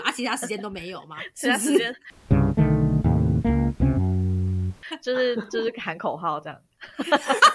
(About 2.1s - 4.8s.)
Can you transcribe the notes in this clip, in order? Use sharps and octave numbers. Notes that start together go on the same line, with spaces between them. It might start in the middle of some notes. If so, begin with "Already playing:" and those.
C2 G2 C#3
B1 D3 D#3 A3
D#2 A2 C3
C#2 F#2 A#3
C#2 C3 F#3 C#4
F#2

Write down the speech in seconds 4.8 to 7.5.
就是就是喊口号这样。